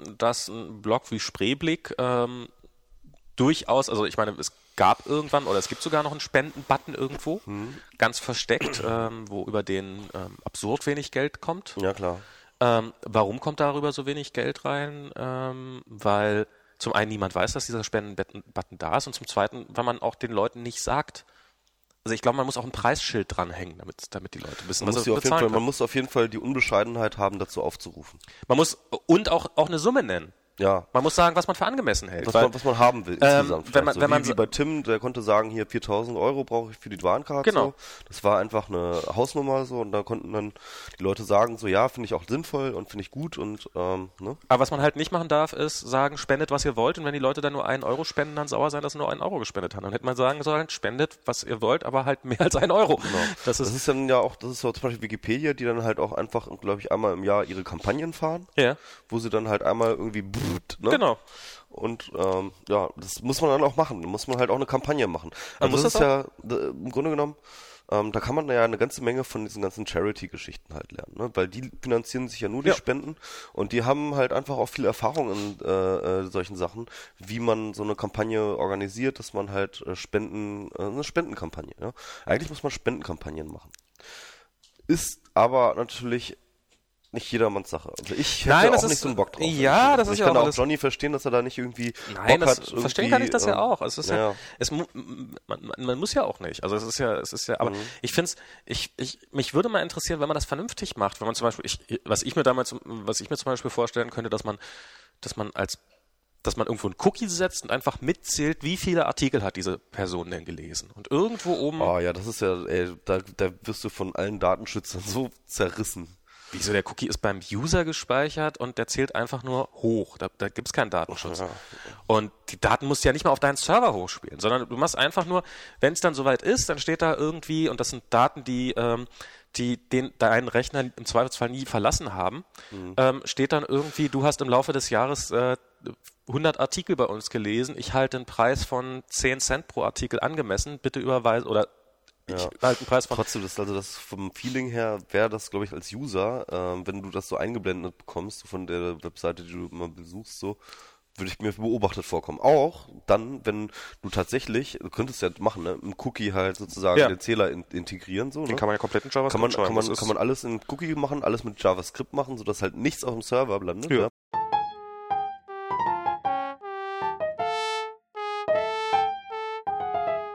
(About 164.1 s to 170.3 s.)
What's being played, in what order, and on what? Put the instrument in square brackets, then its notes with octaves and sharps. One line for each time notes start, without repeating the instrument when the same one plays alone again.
[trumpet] A4 [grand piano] A5
[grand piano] G#5
[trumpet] G#4
[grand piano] G5
[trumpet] G4
[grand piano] B5
A#5
[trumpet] F4 [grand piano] A5
[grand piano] G#5
[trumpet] C#4 [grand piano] G5
[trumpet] G4
[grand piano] A5
D#5
[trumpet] A4 [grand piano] F5
[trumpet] G#4
[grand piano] D#5
[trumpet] A4 [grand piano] E5
[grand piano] G5
[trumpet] A4
[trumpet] G#4 [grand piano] G5
[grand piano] F#5
F5
E5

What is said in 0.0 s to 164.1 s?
dass ein Blog wie Spreeblick ähm, durchaus, also ich meine, es gab irgendwann oder es gibt sogar noch einen Spendenbutton irgendwo, ganz versteckt, ähm, wo über den ähm, absurd wenig Geld kommt. Ja, klar. Ähm, warum kommt darüber so wenig Geld rein? Ähm, weil zum einen niemand weiß, dass dieser Spendenbutton da ist und zum zweiten, weil man auch den Leuten nicht sagt. Also ich glaube, man muss auch ein Preisschild dranhängen, damit, damit die Leute wissen, Man was muss, sie auf jeden Fall, man muss auf jeden Fall die Unbescheidenheit haben, dazu aufzurufen. Man muss und auch, auch eine Summe nennen. Ja. Man muss sagen, was man für angemessen hält. Was weil- man, was man haben will, Ähm, insgesamt. wenn man- so wenn man wie, so- wie bei Tim, der konnte sagen, hier 4000 Euro brauche ich für die Warenkarte. Genau. So. Das war einfach eine Hausnummer so und da konnten dann die Leute sagen, so ja, finde ich auch sinnvoll und finde ich gut und ähm, ne? Aber was man halt nicht machen darf, ist sagen, spendet, was ihr wollt. Und wenn die Leute dann nur einen Euro spenden, dann sauer sein, dass sie nur einen Euro gespendet haben. Dann hätte man sagen sollen, spendet, was ihr wollt, aber halt mehr als einen Euro. Das Das ist, ist dann ja auch, das ist so zum Beispiel Wikipedia, die dann halt auch einfach, glaube ich, einmal im Jahr ihre Kampagnen fahren, ja, wo sie dann halt einmal irgendwie brrrt, ne? genau. Und ähm, ja, das muss man dann auch machen. Da muss man halt auch eine Kampagne machen. Man Also muss das ist das ja im Grunde genommen, ähm, da kann man ja eine ganze Menge von diesen ganzen Charity-Geschichten halt lernen, ne? weil die finanzieren sich ja nur Ja. Spenden und die haben halt einfach auch viel Erfahrung in äh, äh, solchen Sachen, wie man so eine Kampagne organisiert, dass man halt äh, Spenden, äh, eine Spendenkampagne. Ja? Eigentlich muss man Spendenkampagnen machen. Ist aber natürlich nicht jedermanns Sache. Also ich hätte Nein, auch nicht so einen Bock drauf. ja, das ist ich ja kann auch auch alles- Johnny verstehen, dass er da nicht irgendwie Nein, Bock das, hat. verstehen kann ich das ja ähm, auch. Es ist ja, ja. es, man, man muss ja auch nicht. Also es ist ja, es ist ja, aber Mhm. ich finde es, ich, ich, mich würde mal interessieren, wenn man das vernünftig macht, wenn man zum Beispiel, ich, was ich mir damals, was ich mir zum Beispiel vorstellen könnte, dass man, dass man als dass man irgendwo einen Cookie setzt und einfach mitzählt, wie viele Artikel hat diese Person denn gelesen. Und irgendwo oben, Oh ja, das ist ja, ey, da, da wirst du von allen Datenschützern so zerrissen. Wieso der Cookie ist beim User gespeichert und der zählt einfach nur hoch. Da, da gibt es keinen Datenschutz. Ja. Und die Daten musst du ja nicht mal auf deinen Server hochspielen, sondern du machst einfach nur, wenn es dann soweit ist, dann steht da irgendwie, und das sind Daten, die, ähm, die den deinen Rechner im Zweifelsfall nie verlassen haben, Mhm. ähm, steht dann irgendwie, du hast im Laufe des Jahres äh, 100 Artikel bei uns gelesen, ich halte einen Preis von 10 Cent pro Artikel angemessen, bitte überweisen, oder Ja. halte einen Preis von Trotzdem, das, also das vom Feeling her wäre das, glaube ich, als User, ähm, wenn du das so eingeblendet bekommst, von der Webseite, die du immer besuchst, so, würde ich mir beobachtet vorkommen. Auch dann, wenn du tatsächlich, du könntest ja machen, ne, im Cookie halt sozusagen Ja. den Zähler in, integrieren, so, ne? Den kann man ja komplett in JavaScript kann man, schreiben. kann man, kann man alles in Cookie machen, alles mit JavaScript machen, sodass halt nichts auf dem Server landet, Ja. ja.